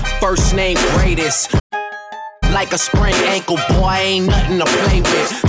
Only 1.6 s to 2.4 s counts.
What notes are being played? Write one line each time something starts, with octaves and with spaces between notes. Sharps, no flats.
G#4 D#5 G#5
G#5
A5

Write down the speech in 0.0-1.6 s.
first name greatest.